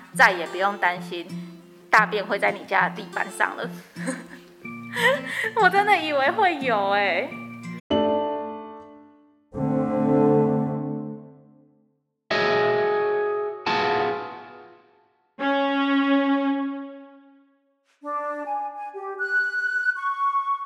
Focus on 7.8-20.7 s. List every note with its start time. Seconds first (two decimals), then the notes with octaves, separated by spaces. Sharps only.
7.90 A3 D4 F#7
9.54 D3 A3 C4
12.31 F#4 G#4 C#5 D#5 E5
13.66 B3 F4 F#4 G#4 A5
15.40 C#4
18.02 D4
18.46 G#5
18.76 G#5
18.95 G4
19.19 F#6
19.96 C#6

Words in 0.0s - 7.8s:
再也不用担心大便会在你家的地板上了。我真的以为会有哎、